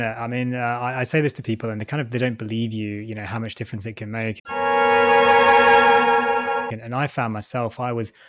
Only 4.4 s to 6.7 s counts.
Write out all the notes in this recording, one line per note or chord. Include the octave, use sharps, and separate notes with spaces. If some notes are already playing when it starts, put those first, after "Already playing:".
B3 A#4 C#5 G#5 F6 G#6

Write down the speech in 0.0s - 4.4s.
I mean, uh, I, I, say this to people, and they kind of they don't believe you, you know, how much difference it can make.